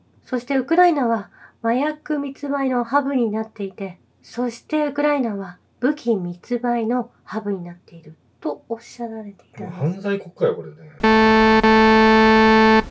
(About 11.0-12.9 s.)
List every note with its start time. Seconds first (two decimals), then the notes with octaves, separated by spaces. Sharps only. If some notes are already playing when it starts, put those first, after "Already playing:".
11.04 A3
11.64 A3